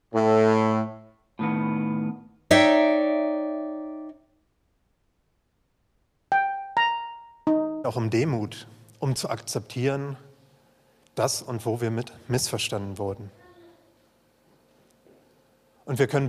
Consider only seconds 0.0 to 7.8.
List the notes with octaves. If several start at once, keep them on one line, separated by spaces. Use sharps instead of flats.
A2
A2 D#3 B3
D#4 C#5 D5 E5 G5
G5
A#5
D#4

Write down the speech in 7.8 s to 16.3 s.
auch um Demut, um zu akzeptieren, dass und wo wir mit missverstanden wurden. Und wir können